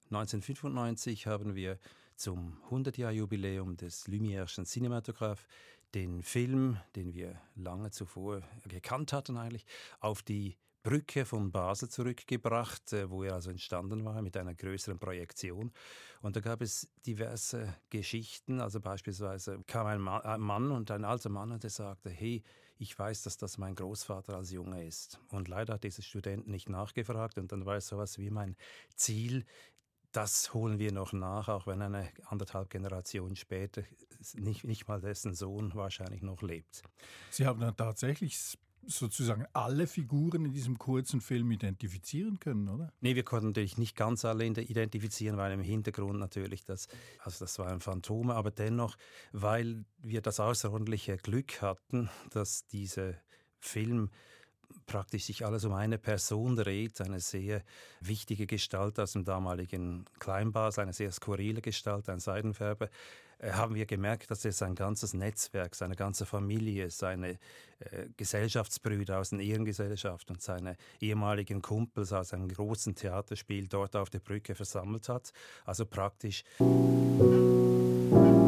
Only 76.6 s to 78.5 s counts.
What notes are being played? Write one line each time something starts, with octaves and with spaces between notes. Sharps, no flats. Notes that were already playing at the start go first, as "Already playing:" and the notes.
Already playing: B2 F#3 C#4 E4 G4
B2 F#3 B3 F#4
A#1 A#2 G3 C#4 E4